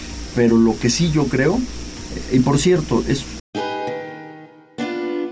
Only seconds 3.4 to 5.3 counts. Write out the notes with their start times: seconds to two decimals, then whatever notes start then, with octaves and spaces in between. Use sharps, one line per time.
3.55 D#4 G4 G#4 A#4 B4
3.87 D#3
4.78 B3 D4 D#4 F4